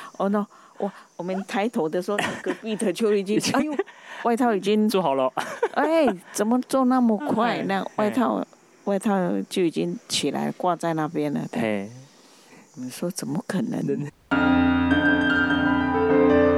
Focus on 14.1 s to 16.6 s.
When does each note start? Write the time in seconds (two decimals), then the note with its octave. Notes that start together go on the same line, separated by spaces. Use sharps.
14.31 F2 D3 F6
14.91 F2 D3 G6
15.05 G6
15.21 G6
15.30 F6
15.36 G6
15.50 F2 D3 G6
15.65 B5
15.81 G5
15.94 A4
16.09 F2 D3 C5
16.30 D5